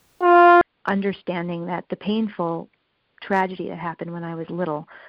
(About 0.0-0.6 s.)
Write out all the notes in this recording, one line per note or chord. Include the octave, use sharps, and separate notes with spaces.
F4